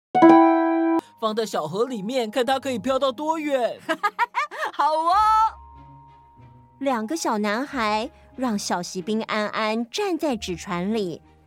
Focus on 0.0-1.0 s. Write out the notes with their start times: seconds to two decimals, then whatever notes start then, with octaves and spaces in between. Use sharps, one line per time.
0.15 F#5
0.22 E4
0.29 G5